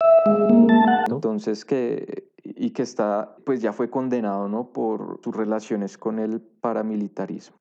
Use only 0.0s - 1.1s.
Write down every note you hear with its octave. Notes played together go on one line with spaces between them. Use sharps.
E5
G#3
A#3
A5
F#5